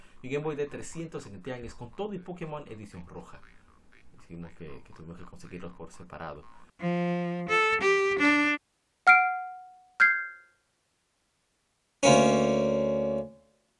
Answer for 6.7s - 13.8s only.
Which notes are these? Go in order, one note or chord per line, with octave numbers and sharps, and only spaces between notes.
F3
A4
G4
D4
F#5 F6 C7 D7
F6 G6 G#6 C7
D2 A#3 C#4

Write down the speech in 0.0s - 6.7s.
Y Game Boy de 370 años con todo y Pokémon edición roja. Decimos que, que tuvimos que conseguirlos por separado.